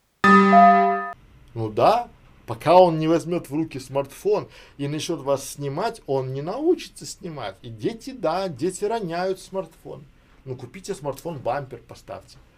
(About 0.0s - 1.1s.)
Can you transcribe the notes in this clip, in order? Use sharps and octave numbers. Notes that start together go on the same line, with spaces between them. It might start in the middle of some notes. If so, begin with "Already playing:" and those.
G3 D#6 A6
F5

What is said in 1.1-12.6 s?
Ну да, пока он не возьмет в руки смартфон и начнет вас снимать, он не научится снимать. И дети, да, дети роняют смартфон. Ну купите смартфон, бампер поставьте.